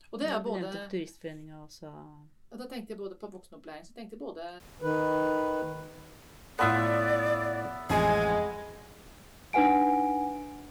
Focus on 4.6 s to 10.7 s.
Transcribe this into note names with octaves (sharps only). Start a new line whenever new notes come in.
D#3 B4
A2 B3 F4 A4 D5 E5
A1 F2 G#3 G#5
D4 D#4 B4 F#5 G#5 D7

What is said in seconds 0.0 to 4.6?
Og det er både Turistforeninga også. Og da tenkte jeg både på voksenopplæring, så tenkte jeg både